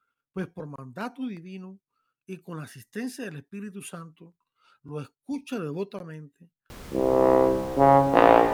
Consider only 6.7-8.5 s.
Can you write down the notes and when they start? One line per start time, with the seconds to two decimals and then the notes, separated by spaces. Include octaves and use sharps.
6.93 C2
7.77 C#3
8.13 A#1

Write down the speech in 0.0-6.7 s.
pues por mandato divino y con la asistencia del Espíritu Santo, lo escucha devotamente,